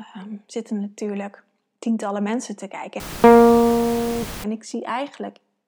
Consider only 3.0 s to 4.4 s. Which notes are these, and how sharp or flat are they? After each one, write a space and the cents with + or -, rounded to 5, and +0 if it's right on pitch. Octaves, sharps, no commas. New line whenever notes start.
A#3 +5